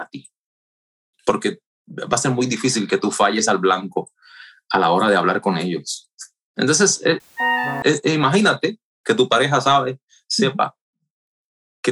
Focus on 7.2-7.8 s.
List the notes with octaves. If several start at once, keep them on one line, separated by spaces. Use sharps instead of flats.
B3 A#5
A5
C#3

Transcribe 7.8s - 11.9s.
e, e imagínate que tu pareja sabe, sepa qué